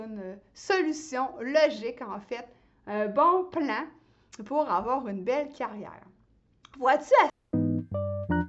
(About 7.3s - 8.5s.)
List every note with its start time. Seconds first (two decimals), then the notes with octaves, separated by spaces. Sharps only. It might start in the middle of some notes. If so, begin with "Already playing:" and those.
7.53 G#2 E3 B3 D#4
7.92 G2 D5
8.29 E2 F3 D4 A#5 F#6